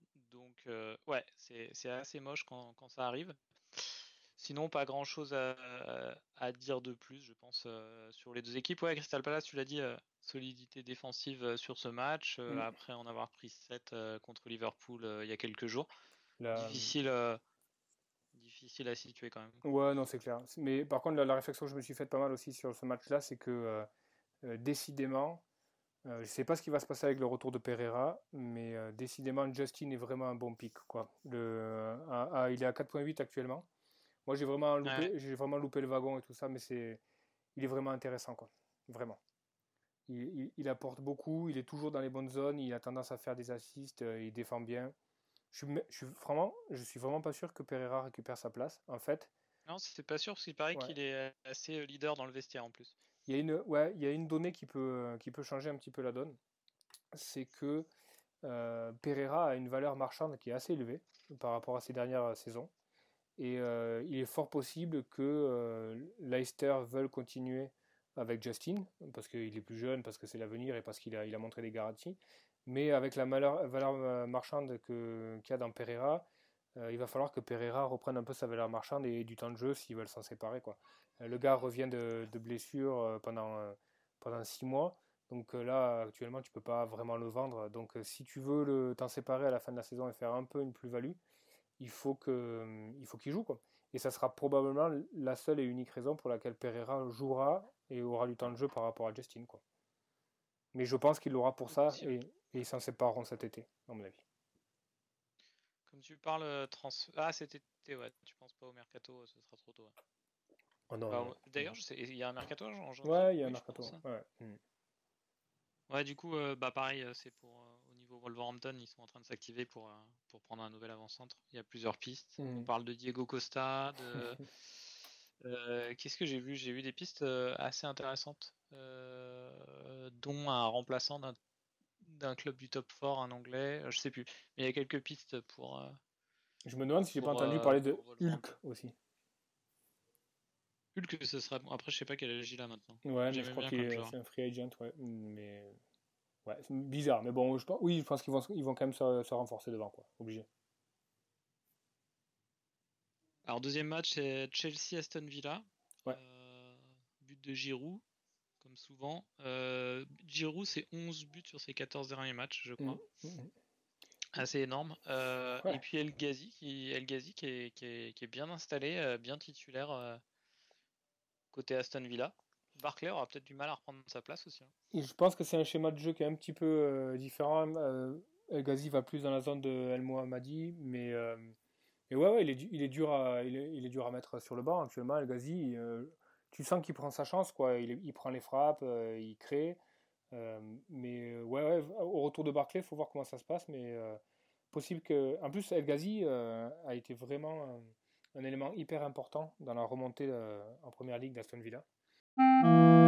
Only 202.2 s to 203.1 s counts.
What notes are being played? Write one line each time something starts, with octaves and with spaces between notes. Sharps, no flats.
C4
E3 A#3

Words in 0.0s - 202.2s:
donc ouais, c'est assez moche quand, quand, ça arrive. Sinon, pas grand chose à, à, dire de plus, je pense, sur les deux équipes. Ouais, Crystal Palace, tu l'as dit, solidité défensive sur ce match, mm. après en avoir pris 7 contre Liverpool il y a quelques jours. Difficile difficile à situer quand même. Ouais, non, c'est clair. Mais par contre, la, réflexion que je me suis faite pas mal aussi sur ce match-là, c'est que euh, euh, décidément, je ne sais pas ce qui va se passer avec le retour de Pereira, mais décidément, Justin est vraiment un bon pic. Quoi. Le, il est à 4.8 actuellement. Moi, j'ai vraiment, loupé, j'ai vraiment loupé le wagon et tout ça, mais c'est, il est vraiment intéressant. Quoi. Vraiment. Il, apporte beaucoup, il est toujours dans les bonnes zones, il a tendance à faire des assists, il défend bien. Je suis, je suis, vraiment, je suis vraiment pas sûr que Pereira récupère sa place. En fait, non, c'est pas sûr parce qu'il paraît qu'il est assez leader dans le vestiaire en plus. Il y a une, ouais, il y a une donnée qui peut, qui peut changer un petit peu la donne. C'est que euh, Pereira a une valeur marchande qui est assez élevée par rapport à ses dernières saisons. Et euh, il est fort possible que euh, Leicester veuille continuer avec Justin, parce qu'il est plus jeune, parce que c'est l'avenir et parce qu'il a, il a montré des garanties. Mais avec la valeur, valeur marchande qu'il y a dans Pereira, euh, il va falloir que Pereira reprenne un peu sa valeur marchande et du temps de jeu s'ils veulent s'en séparer. Quoi. Euh, le gars revient de, blessure euh, pendant, pendant six mois. Donc là, actuellement, tu peux pas vraiment le vendre. Donc si tu veux t'en séparer à la fin de la saison et faire un peu une plus-value, il faut qu'il joue. Quoi. Et ça sera probablement la seule et unique raison pour laquelle Pereira jouera et aura du temps de jeu par rapport à Justin. Quoi. Mais je pense qu'il l'aura pour ça et, et ils s'en sépareront cet été, à mon avis. Comme tu parles euh, trans... Ah, cet été, ouais. Tu penses pas au mercato, ce sera trop tôt. Oh non, D'ailleurs, je sais, il y a un mercato en Ouais, il y a un mercato. Hein. ouais. Hmm. ouais. du coup, euh, bah pareil, euh, c'est pour au niveau Wolverhampton, ils sont en train de s'activer pour pour prendre un nouvel avant-centre. Il y a plusieurs pistes. On hmm. parle de Diego Costa, de Qu'est-ce que j'ai vu? J'ai vu des pistes assez intéressantes, dont un remplaçant d'un d'un club du top 4, un anglais, euh, je sais plus. Mais il y a quelques pistes pour. Euh, je me demande si j'ai pas entendu euh, parler de Hulk aussi. Hulk, ce sera. Après, je sais pas quel âge il a maintenant. Ouais, mais je crois qu'il est, un free agent, ouais. Mais. Ouais, c'est bizarre. Mais bon, je pense, oui, je pense qu'ils vont, ils vont quand même se, renforcer devant, quoi. Obligé. Alors, deuxième match, c'est Chelsea-Aston Villa. Ouais. but de Giroud comme souvent. Euh, Giroud, c'est 11 buts sur ses 14 derniers matchs, je crois. Mm, mm, mm. Assez énorme. Euh, et puis El Ghazi, qui, El Ghazi qui, est, qui, est, bien installé, euh, bien titulaire euh, côté Aston Villa. Barclay aura peut-être du mal à reprendre sa place aussi. Hein. je pense que c'est un schéma de jeu qui est un petit peu différent. El Ghazi va plus dans la zone de El Mohammadi, mais, ouais, ouais, il, est, il, est dur à, il, est, il est dur à mettre sur le banc actuellement. El Ghazi, tu sens qu'il prend sa chance, quoi. Il, prend les frappes, euh, il crée. Euh, mais euh, ouais, au retour de Barclay, il faut voir comment ça se passe. Mais possible que. En plus, El Ghazi a été vraiment un, élément hyper important dans la remontée en première ligue d'Aston Villa.